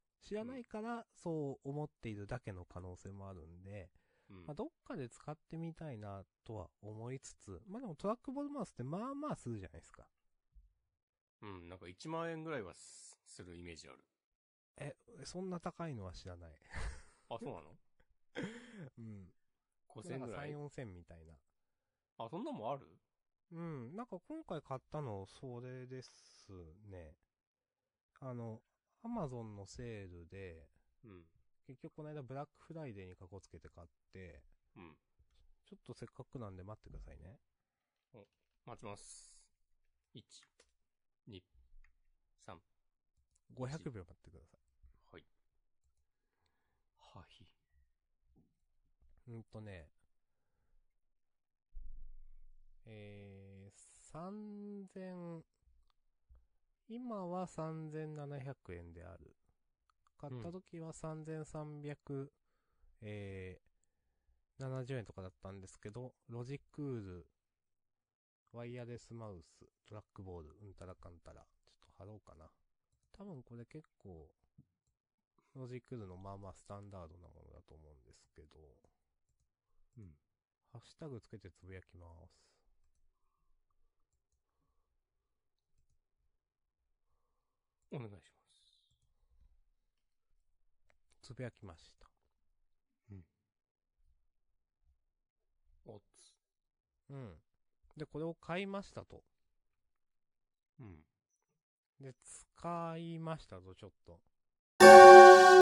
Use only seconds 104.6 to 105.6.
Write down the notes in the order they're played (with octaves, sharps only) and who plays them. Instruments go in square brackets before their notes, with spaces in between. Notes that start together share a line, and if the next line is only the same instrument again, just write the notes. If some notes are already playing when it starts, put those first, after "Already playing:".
[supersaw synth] F#4 [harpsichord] C#5 A5 [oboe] G5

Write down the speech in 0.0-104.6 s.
知らないから、そう思っているだけの可能性もあるんで、うんまあ、。どっかで使ってみたいな、とは思いつつ、まあでもトラックボールマウスってまあまあするじゃないですか。うん。なんか1万円ぐらいはすするイメージある。え、そんな高いのは知らない。あ、そうなの？うん。?5000 なんか3、円ぐらい4千みたいな。あ、そんなもんある？うん。なんか今回買ったの、それですね。あの、アマゾンのセールで、うん。結局この間ブラックフライデーにかこつけて買って、うん。ちょっとせっかくなんで待ってくださいね。待ちます。1、2、3。500秒待ってくださ はい。はい。うんとね、えー、3000、今は3700円である。買った時は3300、えー、70円とかだったんですけど、ロジクール、ワイヤレスマウス、トラックボール、うんたらかんたら。ちょっと貼ろうかな。多分これ結構、ロジクールのまあまあスタンダードなものだと思うんですけど、うん。ハッシュタグつけてつぶやきます。お願いします。つぶやきました。うん。おつ。うん。で、これを買いましたと。うん。で、使いましたと、ちょっと。